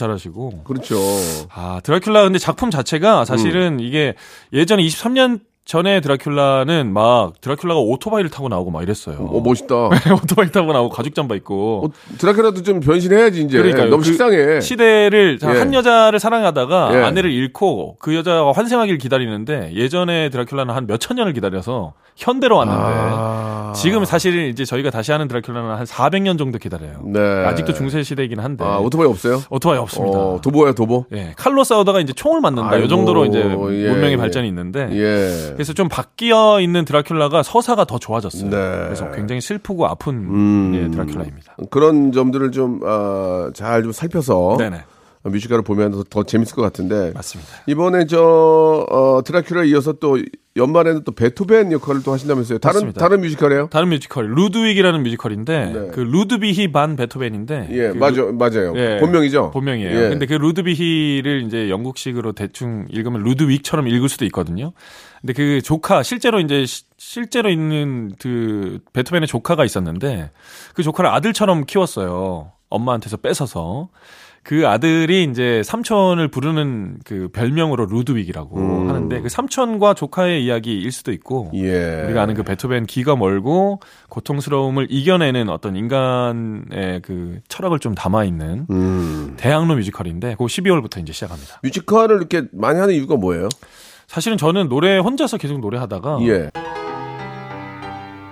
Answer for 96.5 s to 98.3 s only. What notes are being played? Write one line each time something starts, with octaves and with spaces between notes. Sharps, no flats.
E3 G#5
A#5
G#4 G#5
C3
G3
G2
G2 G4 G5